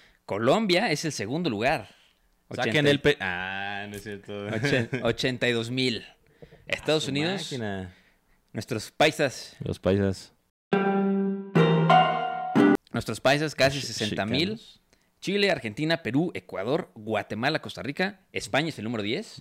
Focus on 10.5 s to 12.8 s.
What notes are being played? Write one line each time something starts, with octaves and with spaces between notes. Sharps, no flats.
G3
E3 G4 A4 A#4 C5
D#5 F5 F#5 C6
C3 G#3 D4 G4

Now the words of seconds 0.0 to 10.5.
Colombia es el segundo lugar. Saquen el pe... Ah, no es cierto. 82 mil. Estados Unidos, máquina. Nuestros paisas, Los paisas.